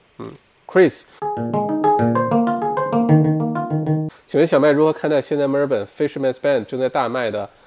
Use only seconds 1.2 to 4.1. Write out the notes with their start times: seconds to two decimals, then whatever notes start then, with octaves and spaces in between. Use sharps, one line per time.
1.22 G#4
1.37 A#2
1.54 G#3
1.69 D#4
1.84 G#4
1.99 A#2
2.15 C5
2.31 A#3
2.47 F4
2.62 G#4
2.77 C5
2.93 A#3
3.09 D#3
3.24 D#3
3.40 A#3
3.55 F4
3.70 D#3
3.87 D#3